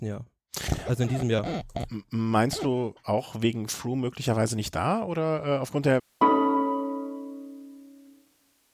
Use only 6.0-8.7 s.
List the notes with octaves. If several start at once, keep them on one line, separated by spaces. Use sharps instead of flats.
C#4 D#4 A4 B5